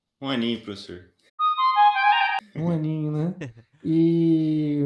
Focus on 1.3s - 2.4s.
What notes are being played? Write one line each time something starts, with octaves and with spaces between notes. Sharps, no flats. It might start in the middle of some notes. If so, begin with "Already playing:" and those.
D#6
C6
G#5
G5
G#5
A#5
G5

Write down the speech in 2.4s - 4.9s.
Um aninho, né? E,